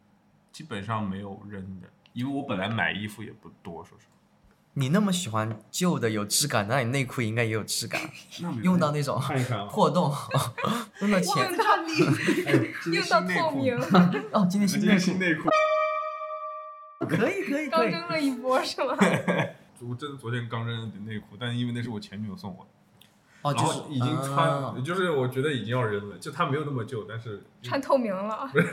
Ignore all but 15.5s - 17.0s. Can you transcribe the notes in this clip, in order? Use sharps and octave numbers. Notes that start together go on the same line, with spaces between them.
D#5 D6